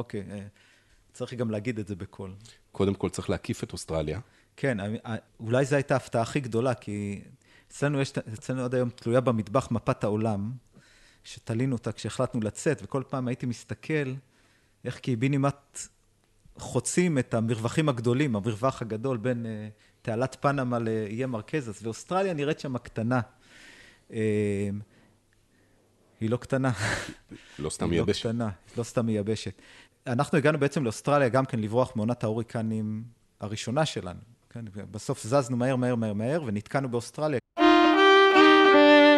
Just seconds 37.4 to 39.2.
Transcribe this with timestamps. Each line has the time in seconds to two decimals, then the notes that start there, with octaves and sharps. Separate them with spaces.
37.59 D#4 F4
37.96 G4
38.34 D#4 G4
38.71 D4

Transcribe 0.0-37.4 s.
אוקיי, אה, צריך גם להגיד את זה בקול. קודם כל צריך להקיף את אוסטרליה. כן, אולי זו הייתה ההפתעה הכי גדולה, כי אצלנו יש, אצלנו עד היום תלויה במטבח מפת העולם, שתלינו אותה כשהחלטנו לצאת, וכל פעם הייתי מסתכל איך קיבינימט חוצים את המרווחים הגדולים, המרווח הגדול בין uh, תעלת פנמה לאיי מרקזס, ואוסטרליה נראית שם קטנה. Uh, היא לא קטנה. לא סתם לא מייבשת. לא קטנה, לא סתם מייבשת. אנחנו הגענו בעצם לאוסטרליה גם כן לברוח מעונת ההוריקנים הראשונה שלנו. כן, בסוף זזנו מהר, מהר, מהר, מהר, ונתקענו באוסטרליה